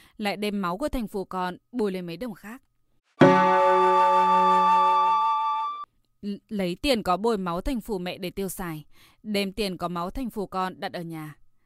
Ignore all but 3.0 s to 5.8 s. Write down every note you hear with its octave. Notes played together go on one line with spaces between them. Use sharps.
F#3 A5 D6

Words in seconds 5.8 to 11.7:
L lấy tiền có bôi máu thành phủ mẹ để tiêu xài, đem tiền có máu thành phủ con đặt ở nhà.